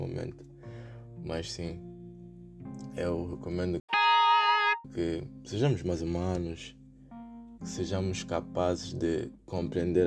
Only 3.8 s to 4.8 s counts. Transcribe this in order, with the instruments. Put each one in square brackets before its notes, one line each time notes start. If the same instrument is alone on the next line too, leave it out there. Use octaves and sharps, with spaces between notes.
[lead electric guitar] G#4 [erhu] A#5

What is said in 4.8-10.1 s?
que sejamos mais humanos, sejamos capazes de compreender